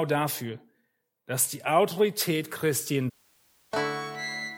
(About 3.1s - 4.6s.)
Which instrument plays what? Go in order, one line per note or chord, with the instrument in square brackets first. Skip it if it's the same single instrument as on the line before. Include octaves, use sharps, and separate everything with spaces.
[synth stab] D3 A3 [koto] E4 F#4 [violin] C#6
[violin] B6 C7